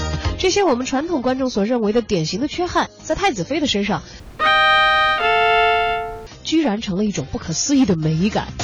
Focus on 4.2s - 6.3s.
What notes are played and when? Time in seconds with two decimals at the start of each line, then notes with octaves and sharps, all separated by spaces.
4.39 D#5 G5
5.20 A4 F5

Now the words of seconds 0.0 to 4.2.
这些我们传统观众所认为的典型的缺憾，在太子妃的身上，